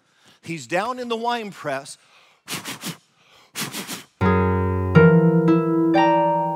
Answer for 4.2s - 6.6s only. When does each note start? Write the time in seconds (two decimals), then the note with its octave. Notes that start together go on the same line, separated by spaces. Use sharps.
4.21 F#2 G#4
4.95 E3 F3 A#4
5.48 E4
5.94 D5 G5 A5 A#5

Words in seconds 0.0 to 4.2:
He's down in the wine press.